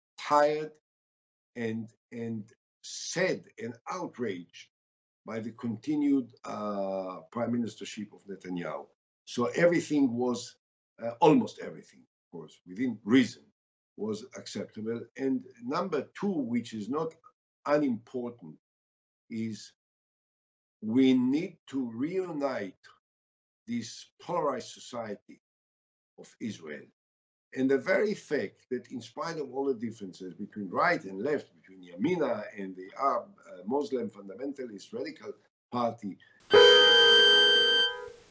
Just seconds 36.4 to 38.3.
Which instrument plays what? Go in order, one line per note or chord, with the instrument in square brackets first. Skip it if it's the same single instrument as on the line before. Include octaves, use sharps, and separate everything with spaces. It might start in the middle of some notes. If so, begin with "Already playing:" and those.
[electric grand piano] G#4 A#4 B4 [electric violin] G6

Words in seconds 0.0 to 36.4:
tired and and sad and outraged by the continued uh, prime ministership of Netanyahu. So everything was, uh, almost everything, of course, within reason, was acceptable. And number two, which is not unimportant, is we need to reunite this polarized society of Israel. And the very fact that, in spite of all the differences between right and left, between Yamina and the Arab uh, Muslim fundamentalist radical party,